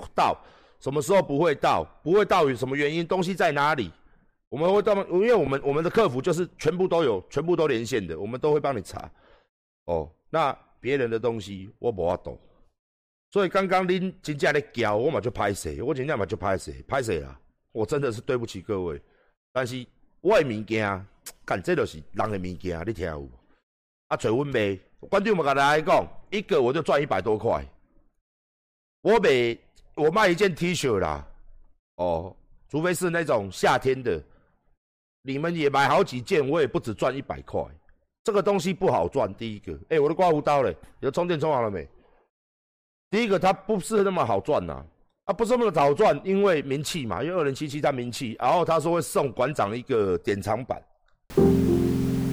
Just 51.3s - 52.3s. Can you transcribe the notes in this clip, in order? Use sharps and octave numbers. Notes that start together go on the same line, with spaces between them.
F1 F2 C3 G3 G4
F4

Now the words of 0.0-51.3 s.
到？什么时候不会到？不会到于什么原因？东西在哪里？我们会到，因为我们我们的客服就是全部都有，全部都连线的，我们都会帮你查。哦，那别人的东西我不要懂。所以刚刚恁真正咧叫，我嘛就拍谁，我真正嘛就拍谁，拍谁啦！我真的是对不起各位，但是我的物件，干这就是人的物件，你听有？啊，找阮卖，观众们跟大家讲，一个我就赚一百多块。我卖 我卖一件 T 恤啦，哦，除非是那种夏天的，你们也买好几件，我也不止赚一百块。这个东西不好赚，第一个，哎，我的刮胡刀嘞，有充电充好了没？第一个，它不是那么好赚呐，啊，不是那么早赚，因为名气嘛，因为二零七七他名气，然后他说会送馆长一个典藏版，